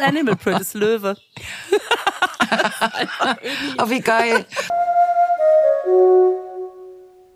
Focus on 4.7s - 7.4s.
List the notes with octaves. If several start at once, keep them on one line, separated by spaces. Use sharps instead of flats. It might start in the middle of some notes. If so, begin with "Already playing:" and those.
Already playing: F5
D#5
C#5
F#4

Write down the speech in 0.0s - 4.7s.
Animal Print, ist Löwe. Oh, wie geil.